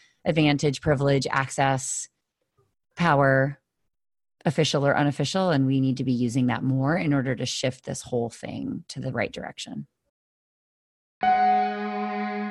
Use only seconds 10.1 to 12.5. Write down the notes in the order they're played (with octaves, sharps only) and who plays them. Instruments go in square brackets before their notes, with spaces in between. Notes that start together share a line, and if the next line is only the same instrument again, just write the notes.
[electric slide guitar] G#3 [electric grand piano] F#5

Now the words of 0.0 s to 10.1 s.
advantage, privilege, access, power, official or unofficial, and we need to be using that more in order to shift this whole thing to the right direction.